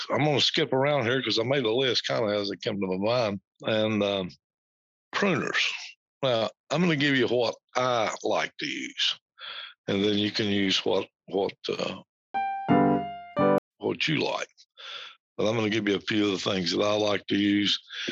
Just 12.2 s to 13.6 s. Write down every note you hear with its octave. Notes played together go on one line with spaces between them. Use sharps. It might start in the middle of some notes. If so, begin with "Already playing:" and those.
G5
E2 D3 G3 B3 F5
D3 G3 B3 D5